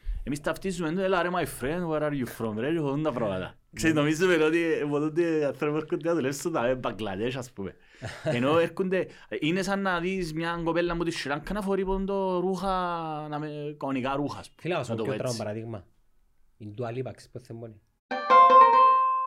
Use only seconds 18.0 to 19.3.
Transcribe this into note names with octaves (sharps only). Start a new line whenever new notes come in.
D5 G5
C5 F5
C5
A#4
C5